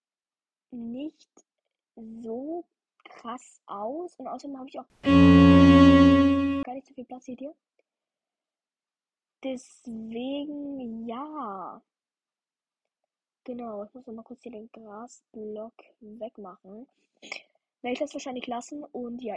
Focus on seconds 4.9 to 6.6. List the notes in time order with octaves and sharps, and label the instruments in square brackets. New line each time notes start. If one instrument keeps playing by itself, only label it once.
[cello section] F2 [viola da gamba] C#4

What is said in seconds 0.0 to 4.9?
nicht so krass aus und außerdem habe ich auch